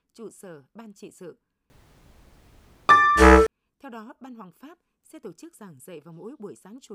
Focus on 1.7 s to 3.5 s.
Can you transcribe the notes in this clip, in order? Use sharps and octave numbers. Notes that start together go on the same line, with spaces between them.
D6 A6
C2 A4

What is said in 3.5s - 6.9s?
Theo đó, Ban Hoàng Pháp sẽ tổ chức giảng dạy vào mỗi buổi sáng chủ